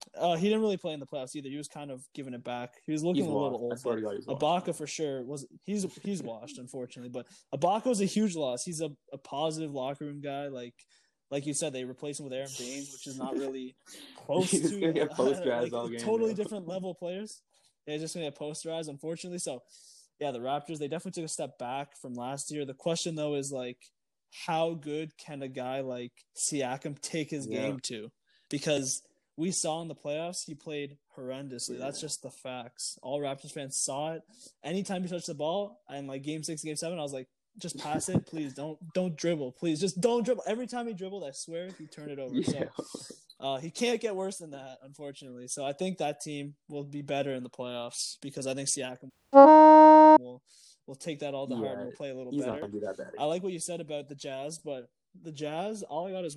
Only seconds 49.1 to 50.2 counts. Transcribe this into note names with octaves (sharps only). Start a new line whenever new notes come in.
C#4
D#4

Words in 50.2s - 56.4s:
will will take that all to heart and will play a little He's better. gonna do that bad. I like what you said about the Jazz, but the Jazz, all I got is